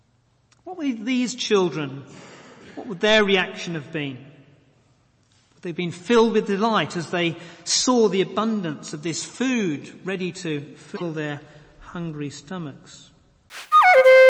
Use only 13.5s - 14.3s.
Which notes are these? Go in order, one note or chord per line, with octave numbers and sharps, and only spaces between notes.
D#6
F#5
C5
C5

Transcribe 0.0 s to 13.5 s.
What were these children what would their reaction have been? Would they have been filled with delight as they saw the abundance of this food ready to fill their hungry stomachs?